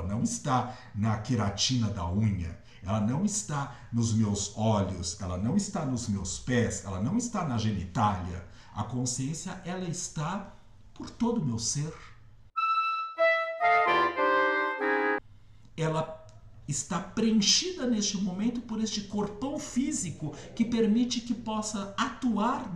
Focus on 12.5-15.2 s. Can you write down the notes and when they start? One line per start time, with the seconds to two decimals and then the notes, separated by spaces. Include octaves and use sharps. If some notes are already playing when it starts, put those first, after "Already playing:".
12.57 E6
13.18 E5
13.61 A4 D#5 F5
13.86 E2 E4 F4 G4 D5 C6
14.17 D4 D#4 G4 C5
14.79 C4 C#4 D#4 E4 F#4 G#4